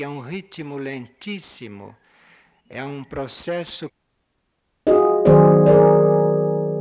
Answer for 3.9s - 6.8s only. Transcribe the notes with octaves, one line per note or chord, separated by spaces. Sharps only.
F4 F#4 G#4 D#5
D#3 F#3 B3 G#4 C5 D5
G#4 A#4 D5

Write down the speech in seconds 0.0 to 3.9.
é um ritmo lentíssimo, é um processo